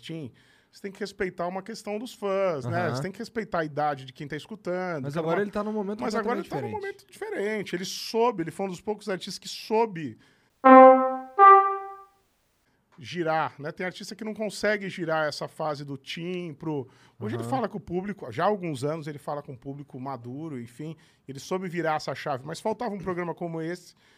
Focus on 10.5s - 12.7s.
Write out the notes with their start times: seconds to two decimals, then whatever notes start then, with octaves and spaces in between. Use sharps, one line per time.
10.65 C4
11.38 G4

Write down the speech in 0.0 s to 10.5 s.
teen, você tem que respeitar uma questão dos fãs, né? Aham. Você tem que respeitar a idade de quem tá escutando. Mas era agora uma- ele tá num momento Mas agora ele completamente tá num diferente. momento diferente. Ele soube, ele foi um dos poucos artistas que soube